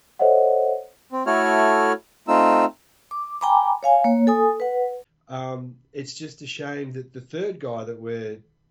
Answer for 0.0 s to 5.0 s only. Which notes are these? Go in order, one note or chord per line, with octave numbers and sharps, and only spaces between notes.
A4 C5 C#5 D#5 E5 F#5
C4
A3 E4 F#4 A4 C#5 F6
A3 C4 D#4 F4 E6
D6
G5 G#5 A#5 B5 D6
C#5 F5 G#5
A#3 C#5
A4 G#5 D#6
B4 F#5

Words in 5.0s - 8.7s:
Um, it's just a shame that the third guy that we're